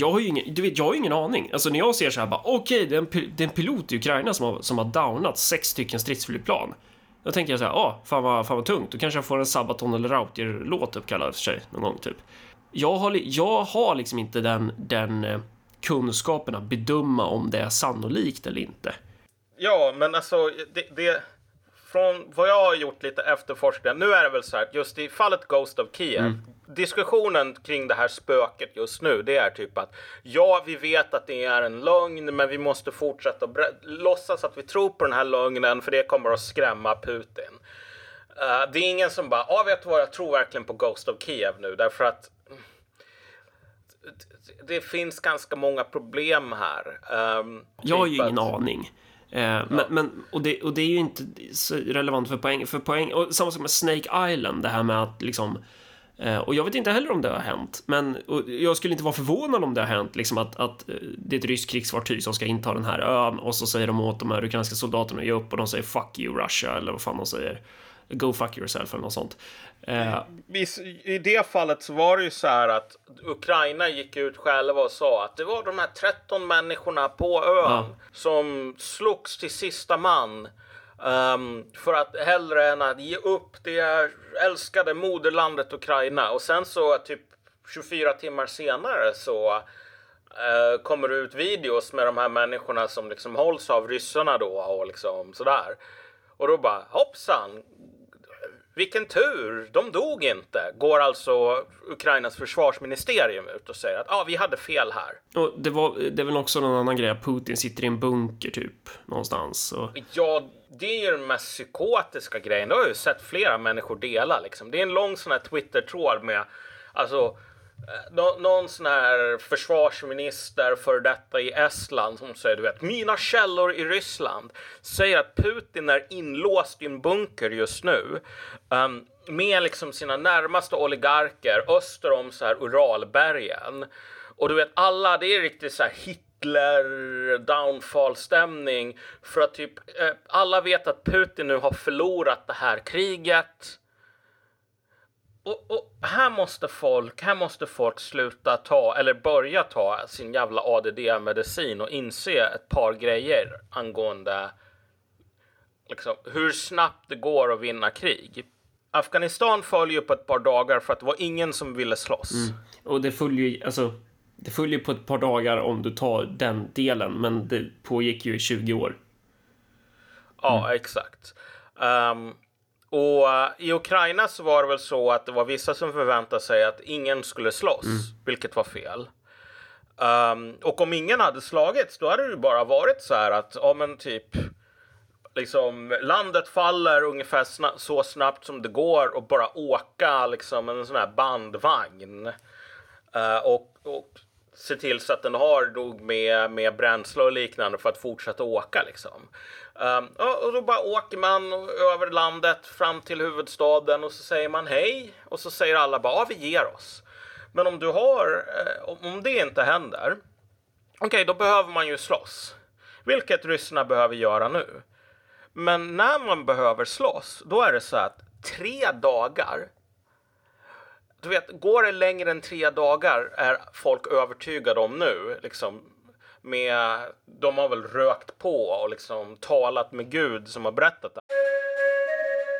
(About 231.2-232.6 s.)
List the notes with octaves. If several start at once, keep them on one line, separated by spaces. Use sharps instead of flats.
C#5
C#5
C#5
D#5
D#5
C#5
C#5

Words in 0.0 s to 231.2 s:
Jag har ju ingen, du vet, jag har ingen aning. Alltså när jag ser så här bara, okej, det, är en det är en pilot i Ukraina som har, som har downat sex stycken stridsflygplan. Då tänker jag så här, ah, fan vad, fan vad tungt. Då kanske jag får en Sabaton eller Rautier-låt uppkallad för sig någon gång typ. Jag har, jag har liksom inte den, den eh, kunskapen att bedöma om det är sannolikt eller inte. Ja, men alltså det, det... Från vad jag har gjort lite efterforskning. Nu är det väl så här, just i fallet Ghost of Kiev. Mm. Diskussionen kring det här spöket just nu, det är typ att ja, vi vet att det är en lögn, men vi måste fortsätta låtsas att vi tror på den här lögnen, för det kommer att skrämma Putin. Eh, det är ingen som bara, ja, vet du vad, jag tror verkligen på Ghost of Kiev nu, därför att det finns ganska många problem här. Ehm, Jag har ju typ ingen att- aning. Eh, men, men, och, det, och det är ju inte så relevant för poäng. För poäng och samma sak med Snake Island, det här med att liksom... Eh, och jag vet inte heller om det har hänt, men jag skulle inte vara förvånad om det har hänt, liksom att, att eh, det är ett ryskt krigsfartyg som ska inta den här ön och så säger de åt de här ukrainska soldaterna att ge upp och de säger fuck you Russia eller vad fan de säger. Go fuck yourself eller något sånt. Eh, I det fallet så var det ju så här att Ukraina gick ut själva och sa att det var de här 13 människorna på ön Ja. som slogs till sista man. Um, för att hellre än att ge upp det älskade moderlandet Ukraina. Och sen så typ 24 timmar senare så uh, kommer det ut videos med de här människorna som liksom hålls av ryssarna då och liksom sådär. Och då bara hoppsan, vilken tur, de dog inte. Går alltså Ukrainas försvarsministerium ut och säger att ah, vi hade fel här. och det, var, det är väl också någon annan grej, Putin sitter i en bunker typ, någonstans. Och, Ja, det är ju den mest psykotiska grejen. Det har jag ju sett flera människor dela. Liksom. Det är en lång sån här Twitter-tråd med alltså Eh, nå- någon sån här försvarsminister för detta i Estland som säger du vet mina källor i Ryssland säger att Putin är inlåst i en bunker just nu Um, med liksom sina närmaste oligarker öster om så här Uralbergen. Och du vet alla, det är riktigt så här Hitler downfall stämning för att typ eh, alla vet att Putin nu har förlorat det här kriget. Och, och här måste folk, här måste folk sluta ta eller börja ta sin jävla ADD-medicin och inse ett par grejer angående liksom, hur snabbt det går att vinna krig. Afghanistan föll ju på ett par dagar för att det var ingen som ville slåss. och det följer ju, alltså, det följer på ett par dagar om du tar den delen, men det pågick ju i 20 år. Ja, exakt. Ehm, och eh, i Ukraina så var det väl så att det var vissa som förväntade sig att ingen skulle slåss, vilket var fel. Ehm, och om ingen hade slagits, då hade det bara varit så här att, ja men typ, liksom landet faller ungefär sna- så snabbt som det går och bara åka liksom en sån här bandvagn. Eh, och, och se till så att den har nog med, med bränsle och liknande för att fortsätta åka liksom. Um, och då bara åker man över landet fram till huvudstaden och så säger man hej och så säger alla bara ja, vi ger oss. Men om du har, eh, om- om det inte händer, okej då behöver man ju slåss. Vilket ryssarna behöver göra nu. Men när man behöver slåss, då är det så att tre dagar du vet, går det längre än tre dagar är folk övertygade om nu. Liksom, med, de har väl rökt på och liksom talat med Gud som har berättat det